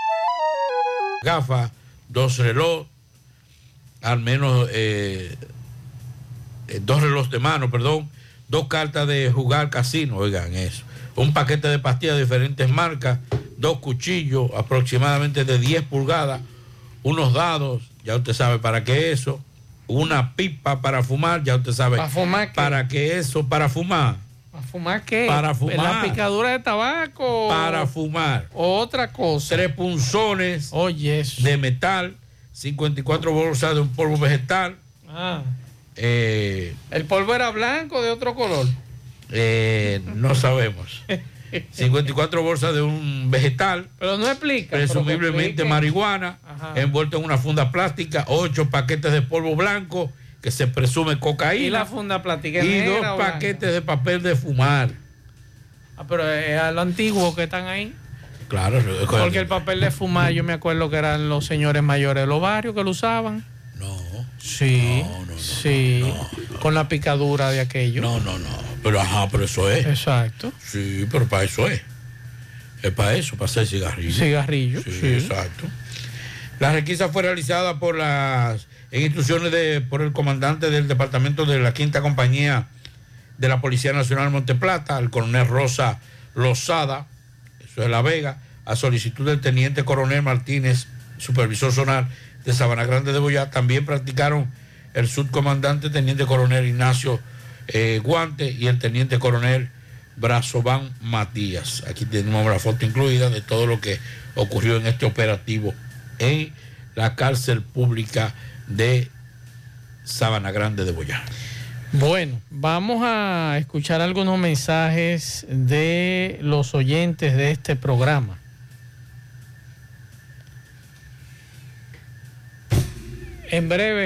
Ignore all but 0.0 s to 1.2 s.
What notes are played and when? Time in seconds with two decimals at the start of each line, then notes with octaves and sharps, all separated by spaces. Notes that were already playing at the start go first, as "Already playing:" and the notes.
Already playing: A5
0.09 E5
0.24 F5 B5
0.39 D#5 A#5
0.54 C#5
0.69 B4 G#5
0.84 B4
1.00 G4